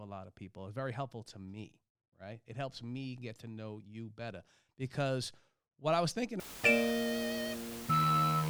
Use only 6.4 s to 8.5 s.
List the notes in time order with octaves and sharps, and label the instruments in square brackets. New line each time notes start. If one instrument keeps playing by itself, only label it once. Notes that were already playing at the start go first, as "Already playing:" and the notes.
[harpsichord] A#2 [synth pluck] D5 D7 E7 [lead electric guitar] D#5
[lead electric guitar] D#2 [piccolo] E6